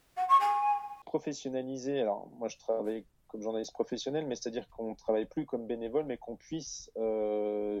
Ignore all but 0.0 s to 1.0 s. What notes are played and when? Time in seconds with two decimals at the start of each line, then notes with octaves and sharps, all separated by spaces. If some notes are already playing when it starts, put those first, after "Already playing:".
0.17 F#5
0.29 C#6
0.40 G#5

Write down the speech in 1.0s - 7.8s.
professionnaliser. Alors, moi, je travaille comme journaliste professionnel, mais c'est-à-dire qu'on ne travaille plus comme bénévole, mais qu'on puisse euh,